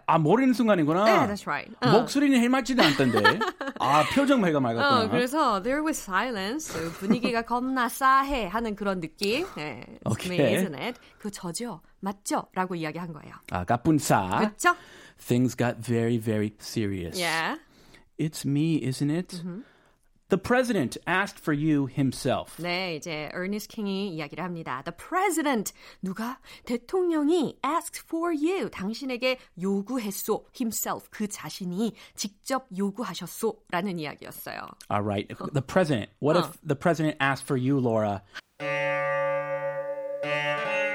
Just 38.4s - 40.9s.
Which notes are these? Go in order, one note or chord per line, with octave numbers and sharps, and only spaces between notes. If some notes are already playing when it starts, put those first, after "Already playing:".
D3 C#5
D3 D5
D5
A3
G#3 C#5